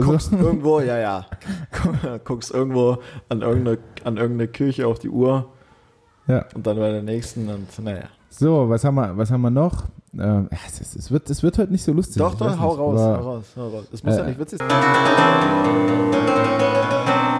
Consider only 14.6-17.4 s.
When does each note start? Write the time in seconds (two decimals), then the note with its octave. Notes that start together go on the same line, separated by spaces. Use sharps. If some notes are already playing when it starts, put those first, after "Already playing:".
Already playing: C3 G#4 A#4
14.69 C#3 D4 E4
14.81 E4 F#4
14.94 C4 D4 E4
15.05 C#4 D#4
15.17 E3 C4 D4
15.41 G2
15.64 A#2
15.88 A#2
16.12 A2 C#4
16.27 C4
16.36 A2
16.44 C#4
16.59 B3 C#4
16.75 C#4
16.82 B2
16.91 C#4
17.06 F#3 C4 D4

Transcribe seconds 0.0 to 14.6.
guckst so. irgendwo, ja, ja, guckst irgendwo an irgendeine, an irgendeine Kirche auf die Uhr Ja. und dann bei der nächsten und naja. So, was haben wir, was haben wir noch? Ähm, es, es, wird, es wird heute nicht so lustig. Doch, doch, hau nicht, raus, hau raus, hau raus. Es muss Äh, ja nicht witzig